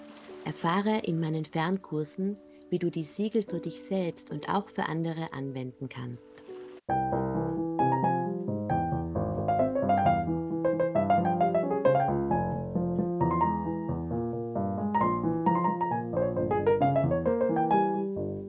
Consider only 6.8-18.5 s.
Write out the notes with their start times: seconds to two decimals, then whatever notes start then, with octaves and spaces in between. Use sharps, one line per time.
6.89 C2 G5
7.12 C2
7.35 E3
7.57 E3
7.79 C3 G#5
7.92 A#5
8.03 F3 G#5
8.25 G3
8.48 G#2
8.70 E2 G5
8.92 E2
9.15 G#1
9.37 G#1
9.48 F5
9.59 C4 E5
9.75 C#5
9.82 G2
9.89 F5
9.98 G5
10.05 E2 F5
10.27 E3
10.50 E3
10.65 C5
10.73 E3
10.80 C5
10.95 G2 E5
11.10 F5
11.18 F3
11.25 G5
11.40 G3 F5
11.54 E5
11.63 C#4
11.70 G#4
11.85 C#3 C5
11.95 F5
12.00 G5
12.08 C#2
12.30 F1 G#5
12.53 F1
12.75 F3
12.98 F3
13.21 E2 A#5
13.31 C6
13.41 G#3 A#5
13.65 E3
13.89 E2
14.11 A#2
14.33 A#2
14.55 G2
14.78 G#3
14.95 A#5
15.01 A#1 C6
15.23 E3
15.46 F3 A#5
15.55 C6
15.64 A#5
15.68 F3
15.81 A#5
15.90 A#2 G#5
16.13 A#1 C5
16.22 C#5
16.36 G1 C5
16.51 G#4
16.59 G1
16.66 A#4
16.80 C#3 F5
16.96 E5
17.03 E2
17.11 C#5
17.26 A#3 C5
17.41 C5
17.49 E3
17.56 G5
17.71 G3 G#5
17.94 G3
18.16 G1